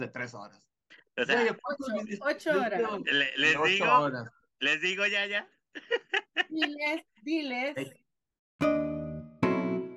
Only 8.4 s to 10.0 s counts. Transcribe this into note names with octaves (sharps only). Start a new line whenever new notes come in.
D#2 D4 D#5
B2 F#3 C4 C#4 E4 A4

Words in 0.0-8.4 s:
de tres horas. O sea, Yaya, ¿cuántos ocho- videos- ocho horas. le- les Ocho digo, horas. les digo ya, ya. Diles, diles. Ey,